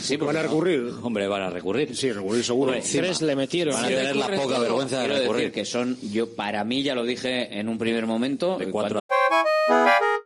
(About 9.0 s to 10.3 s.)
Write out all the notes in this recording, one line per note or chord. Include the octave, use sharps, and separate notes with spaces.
C5 C#5 G5
E4 G#5 C#6
D#5
B3 E4 G#4
D5 F5 G5 G#5 B5
G#4 A#4